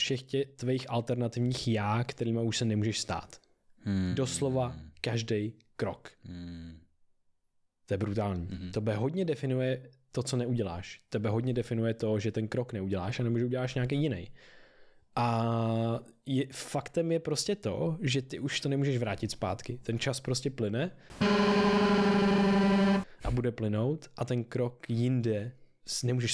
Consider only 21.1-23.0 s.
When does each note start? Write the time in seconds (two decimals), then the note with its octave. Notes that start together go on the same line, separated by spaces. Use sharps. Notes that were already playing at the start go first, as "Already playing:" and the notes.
21.21 G3 G#3